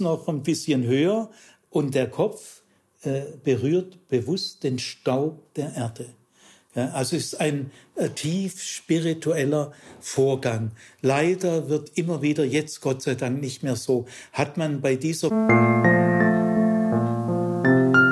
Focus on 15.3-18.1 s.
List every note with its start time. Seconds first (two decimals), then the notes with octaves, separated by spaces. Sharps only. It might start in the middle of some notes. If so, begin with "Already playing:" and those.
Already playing: A3
15.49 A#2 C7
15.84 F3 A#6
16.20 A3 A6
16.56 A3
16.92 A#2
17.28 F3
17.64 C3 A6
17.94 F6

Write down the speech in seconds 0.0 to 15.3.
noch ein bisschen höher und der Kopf äh, berührt bewusst den Staub der Erde. Ja, also es ist ein äh, tief spiritueller Vorgang. Leider wird immer wieder, jetzt Gott sei Dank nicht mehr so, hat man bei dieser